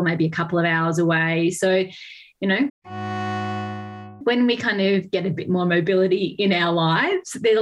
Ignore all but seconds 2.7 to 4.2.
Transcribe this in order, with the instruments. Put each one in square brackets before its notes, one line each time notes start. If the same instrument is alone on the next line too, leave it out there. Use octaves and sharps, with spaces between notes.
[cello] G#2 F#4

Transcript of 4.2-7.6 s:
when we kind of get a bit more mobility in our lives, there's a